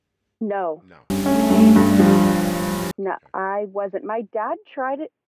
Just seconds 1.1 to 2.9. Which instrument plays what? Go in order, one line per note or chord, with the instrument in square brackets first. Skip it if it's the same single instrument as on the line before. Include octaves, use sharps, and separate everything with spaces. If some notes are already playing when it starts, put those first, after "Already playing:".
Already playing: [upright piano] G2 C#4
[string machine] A3 [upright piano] C#4
[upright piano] G2
[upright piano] G2 [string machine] G3
[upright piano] F3